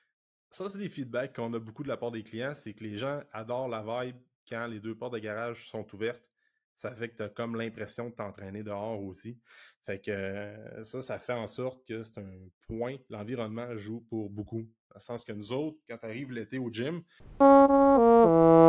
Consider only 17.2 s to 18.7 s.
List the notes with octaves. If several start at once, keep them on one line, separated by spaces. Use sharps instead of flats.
C#4
C#4
A#3
E3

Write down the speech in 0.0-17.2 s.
ça, c'est des feedbacks qu'on a beaucoup de la part des clients, c'est que les gens adorent la vibe quand les deux portes de garage sont ouvertes ça fait que tu as comme l'impression de t'entraîner dehors aussi. Fait que euh, ça, ça fait en sorte que c'est un point, l'environnement joue pour beaucoup. Dans le sens que nous autres, quand tu arrives l'été au gym,